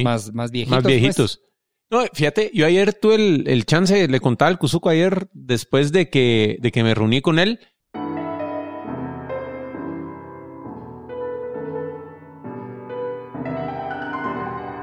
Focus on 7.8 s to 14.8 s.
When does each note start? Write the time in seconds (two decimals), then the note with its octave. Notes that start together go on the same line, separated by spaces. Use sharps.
7.94 G2 E3 A3 F#5
8.17 E5
8.39 D#5
8.84 E2 C3 F#3 A3
9.29 C5
9.74 F#2 E3 G3
10.64 E2 B2 F#3 A3
11.09 B4
11.21 A4
11.31 B4
11.43 B4
11.54 F#2 D#3 A3 A4
11.65 B4
11.75 A4
12.44 B2 G3
12.89 B4
13.34 E2 C3 D#3 G3
13.45 E5
13.56 F#5
13.68 G5
13.79 G5
13.91 F#6
14.02 F#6
14.13 C6
14.24 E2 B2 G3 C6
14.36 F#5
14.46 G5
14.57 F#5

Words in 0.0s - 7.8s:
más, más viejitos. Más pues. No, fíjate, yo ayer tuve el, el chance, le contaba al Cuzuco ayer, después de que, de que me reuní con él,